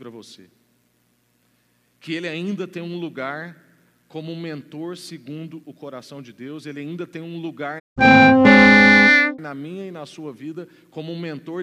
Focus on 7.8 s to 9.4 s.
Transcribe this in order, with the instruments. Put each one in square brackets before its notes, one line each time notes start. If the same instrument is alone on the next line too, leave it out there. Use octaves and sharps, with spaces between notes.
[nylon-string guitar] D#2 A2 E3 [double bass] C4 [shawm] G5
[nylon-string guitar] G#3 C#5 [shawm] D4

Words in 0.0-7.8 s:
para você. Que ele ainda tem um lugar como um mentor segundo o coração de Deus, ele ainda tem um lugar